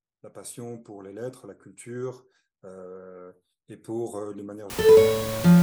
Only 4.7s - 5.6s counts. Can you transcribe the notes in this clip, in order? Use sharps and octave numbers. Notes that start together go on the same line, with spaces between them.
A4
B4
A2 C#5
F3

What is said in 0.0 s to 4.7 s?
la passion pour les lettres, la culture euh, et pour, euh, de manière